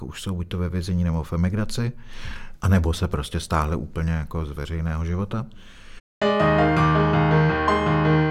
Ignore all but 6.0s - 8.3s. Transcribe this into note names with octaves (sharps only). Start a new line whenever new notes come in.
G#3 D5
D#2 D#5
D#3 F5
D#2 D6
G#3
D#2
D#3
D#2
G#3 C6
D#2
D#3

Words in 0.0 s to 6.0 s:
už jsou buď to ve vězení nebo v emigraci, anebo se prostě stáhli úplně jako z veřejného života,